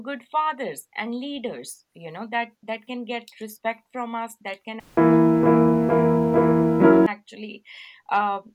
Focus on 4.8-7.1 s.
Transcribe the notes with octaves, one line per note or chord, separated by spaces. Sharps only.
E3 A#3 E4
E3 A#3 E4
E3 A#3 E4
E3 A#3 E4
F#3 C#4 E4 A#4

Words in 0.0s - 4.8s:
good fathers and leaders. You know that that can get respect from us. That can